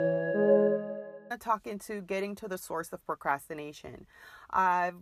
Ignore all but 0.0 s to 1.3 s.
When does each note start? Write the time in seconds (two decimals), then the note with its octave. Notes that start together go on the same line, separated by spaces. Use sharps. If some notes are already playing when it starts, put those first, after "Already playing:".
Already playing: E3 C#5
0.34 G#3